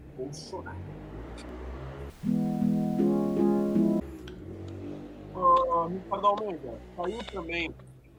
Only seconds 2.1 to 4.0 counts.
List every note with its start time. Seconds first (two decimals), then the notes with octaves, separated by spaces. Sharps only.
2.23 E3 G#3 B3
2.61 E3 G#3 B3
2.98 G#3 C#4 F4 G#4
3.37 G#3 C#4 F4 G#4
3.75 F3 G#3 B3 E4